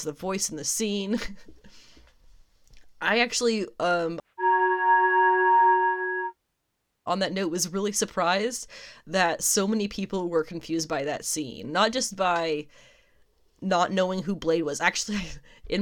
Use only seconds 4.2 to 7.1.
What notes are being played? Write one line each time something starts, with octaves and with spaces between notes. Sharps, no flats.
F#4 A#5 G#6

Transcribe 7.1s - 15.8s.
on that note, was really surprised that so many people were confused by that scene. Not just by not knowing who Blade was. Actually, in